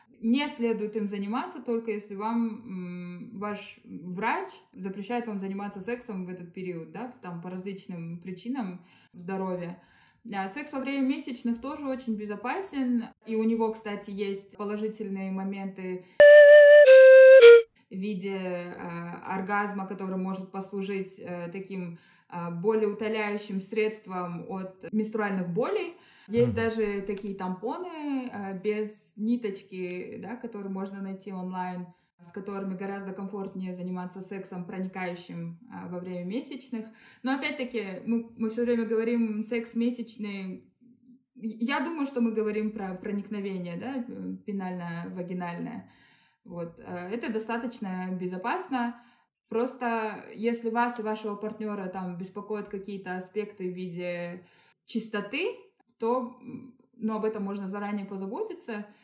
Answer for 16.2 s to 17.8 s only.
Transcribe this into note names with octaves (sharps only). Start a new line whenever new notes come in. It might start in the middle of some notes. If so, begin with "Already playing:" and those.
Already playing: D5
C5
A#4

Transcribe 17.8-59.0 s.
в виде э, оргазма, который может послужить э, таким э, более утоляющим средством от менструальных болей. Есть mm-hmm. даже такие тампоны без ниточки, да, которые можно найти онлайн с которыми гораздо комфортнее заниматься сексом, проникающим а, во время месячных. Но опять-таки, мы, мы все время говорим секс месячный. Я думаю, что мы говорим про проникновение, да, пенально-вагинальное. Вот. Э, это достаточно безопасно. Просто если вас и вашего партнера там беспокоят какие-то аспекты в виде чистоты, то ну, об этом можно заранее позаботиться,